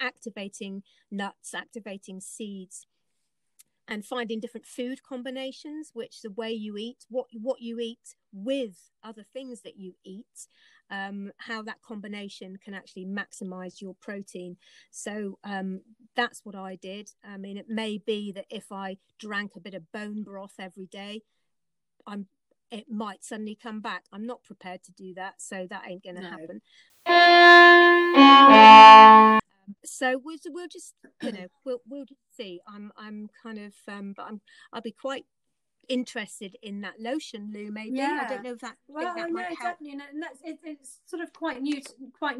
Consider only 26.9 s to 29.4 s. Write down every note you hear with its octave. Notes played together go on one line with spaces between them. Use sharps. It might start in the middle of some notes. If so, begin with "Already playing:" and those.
F4
C#4
A3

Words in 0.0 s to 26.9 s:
activating nuts, activating seeds. And finding different food combinations, which the way you eat, what what you eat with other things that you eat, um, how that combination can actually maximize your protein. So um, that's what I did. I mean, it may be that if I drank a bit of bone broth every day, I'm it might suddenly come back. I'm not prepared to do that, so that ain't going to No. happen.